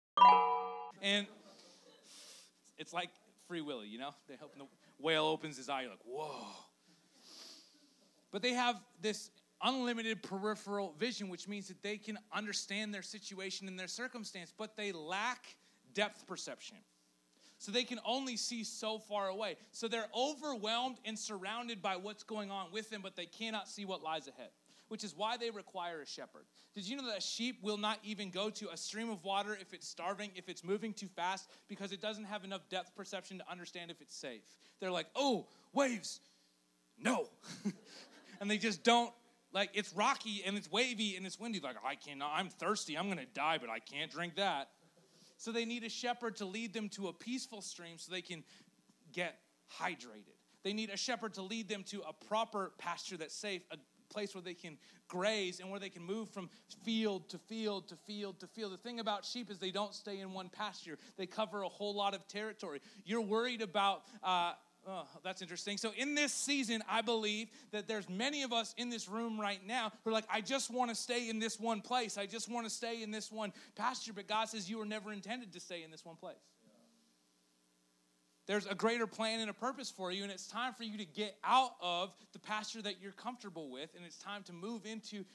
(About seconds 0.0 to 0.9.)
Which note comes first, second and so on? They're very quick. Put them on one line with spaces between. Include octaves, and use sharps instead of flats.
D6 B5 F#5 G#5 A#4